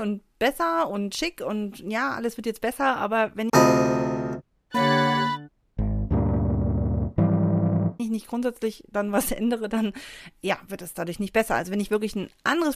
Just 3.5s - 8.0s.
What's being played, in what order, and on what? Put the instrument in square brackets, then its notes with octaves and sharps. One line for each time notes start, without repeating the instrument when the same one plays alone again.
[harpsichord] D2 C3 F3 D#5 B5
[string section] D3 F#6 A6 [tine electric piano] A#3 [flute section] G4 C#5 F#5 [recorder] B5
[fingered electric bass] G#1
D2 G2 A#2
G#2 E3 F3 G3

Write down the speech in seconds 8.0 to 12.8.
ich nicht grundsätzlich dann was ändere, dann ja, wird es dadurch nicht besser. Also wenn ich wirklich ein anderes